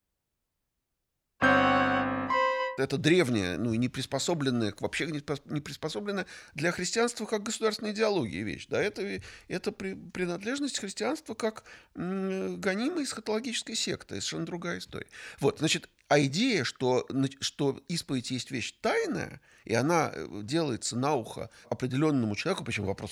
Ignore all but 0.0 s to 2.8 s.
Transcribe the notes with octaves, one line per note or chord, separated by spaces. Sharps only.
G1 C4 C#5 F#5 G6
C5 B5 C6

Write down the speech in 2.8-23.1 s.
Это древнее, ну и не приспособленное, вообще не приспособленное для христианства как государственной идеологии вещь. Да, это, это принадлежность есть христианство как гонимая эсхатологическая секта, совершенно другая история. Вот, значит, а идея, что, что исповедь есть вещь тайная, и она э, делается на ухо определенному человеку, причем вопрос